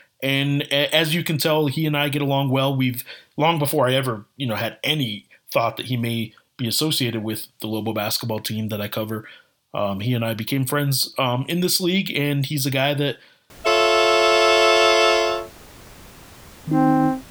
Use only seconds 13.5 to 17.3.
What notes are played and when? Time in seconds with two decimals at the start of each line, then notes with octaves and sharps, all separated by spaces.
13.65 F4 A4 C#5 E5
16.67 D#3 C4 D#4